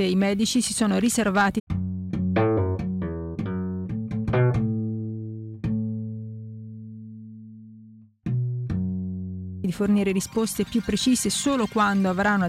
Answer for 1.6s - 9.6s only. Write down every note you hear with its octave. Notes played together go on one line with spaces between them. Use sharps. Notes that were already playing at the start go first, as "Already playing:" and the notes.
F#2
F#2
A2
F#2
F#2
E2
G2
F#2
A2
A2
A2
B2
A2
A2
B2
F#2